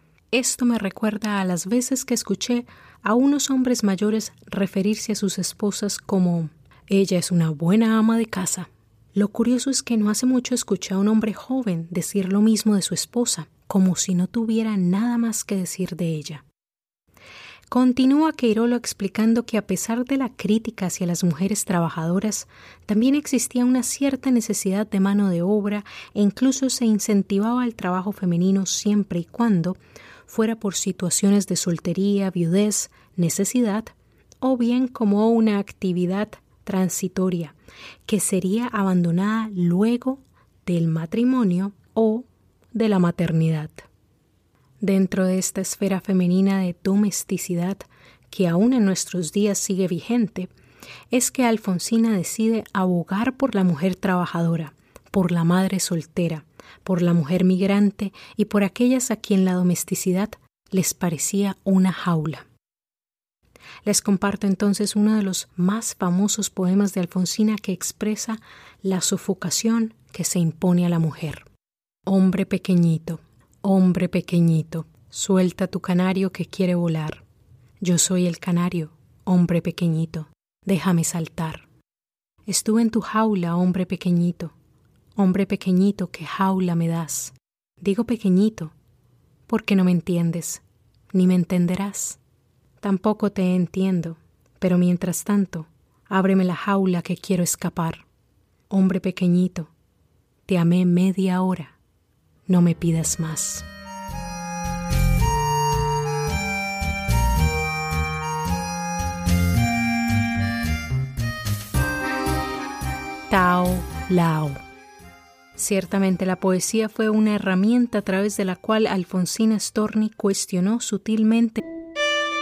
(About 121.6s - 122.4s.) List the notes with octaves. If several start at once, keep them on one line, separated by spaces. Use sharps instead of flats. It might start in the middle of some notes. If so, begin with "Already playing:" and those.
Already playing: E4
D5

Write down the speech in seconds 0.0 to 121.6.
Esto me recuerda a las veces que escuché a unos hombres mayores referirse a sus esposas como ella es una buena ama de casa. Lo curioso es que no hace mucho escuché a un hombre joven decir lo mismo de su esposa, como si no tuviera nada más que decir de ella. Continúa Queirolo explicando que a pesar de la crítica hacia las mujeres trabajadoras, también existía una cierta necesidad de mano de obra e incluso se incentivaba el trabajo femenino siempre y cuando fuera por situaciones de soltería, viudez, necesidad o bien como una actividad transitoria que sería abandonada luego del matrimonio o de la maternidad. Dentro de esta esfera femenina de domesticidad que aún en nuestros días sigue vigente, es que Alfonsina decide abogar por la mujer trabajadora, por la madre soltera, por la mujer migrante y por aquellas a quien la domesticidad les parecía una jaula. Les comparto entonces uno de los más famosos poemas de Alfonsina que expresa la sofocación que se impone a la mujer. Hombre pequeñito, Hombre pequeñito, suelta tu canario que quiere volar. Yo soy el canario, hombre pequeñito, déjame saltar. Estuve en tu jaula, hombre pequeñito, hombre pequeñito, qué jaula me das. Digo pequeñito, porque no me entiendes, ni me entenderás. Tampoco te entiendo, pero mientras tanto, ábreme la jaula que quiero escapar. Hombre pequeñito, te amé media hora, no me pidas más. Tao Lao. Ciertamente la poesía fue una herramienta a través de la cual Alfonsina Storni cuestionó sutilmente